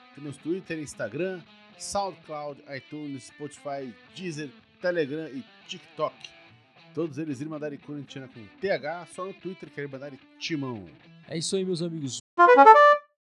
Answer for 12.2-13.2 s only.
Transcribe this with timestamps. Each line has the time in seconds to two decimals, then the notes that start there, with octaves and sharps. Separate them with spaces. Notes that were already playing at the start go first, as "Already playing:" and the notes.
12.39 F4
12.48 B4
12.57 C#4
12.66 A4
12.74 D5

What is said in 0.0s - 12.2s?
temos Twitter, Instagram, SoundCloud, iTunes, Spotify, Deezer, Telegram e TikTok. Todos eles Irmandade Corintiana com TH, só no Twitter que é Irmandade Timão. É isso aí, meus amigos.